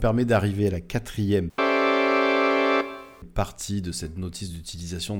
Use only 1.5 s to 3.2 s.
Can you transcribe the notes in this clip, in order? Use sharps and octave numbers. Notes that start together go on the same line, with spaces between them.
C#4 G4 A4 C5 D5 E5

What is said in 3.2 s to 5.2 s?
partie de cette notice d'utilisation